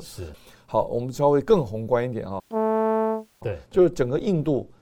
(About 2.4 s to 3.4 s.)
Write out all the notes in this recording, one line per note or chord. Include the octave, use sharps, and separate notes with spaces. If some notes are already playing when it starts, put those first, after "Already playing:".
A3